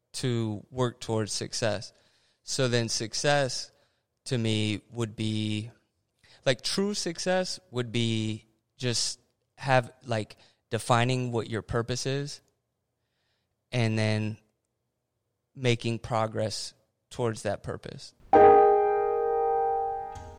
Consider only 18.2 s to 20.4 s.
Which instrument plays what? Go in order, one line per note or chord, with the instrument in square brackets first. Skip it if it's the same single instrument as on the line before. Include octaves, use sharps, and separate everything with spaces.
[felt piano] G#4 A#4 D#5 G5